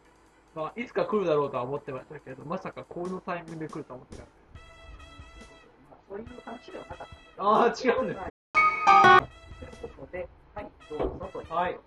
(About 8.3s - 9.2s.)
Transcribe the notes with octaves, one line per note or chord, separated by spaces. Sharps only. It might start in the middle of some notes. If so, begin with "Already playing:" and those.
D#6 C#7
G5 D6 D#6
F#4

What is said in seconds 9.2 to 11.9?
はい。ということで、はい、どうぞはい。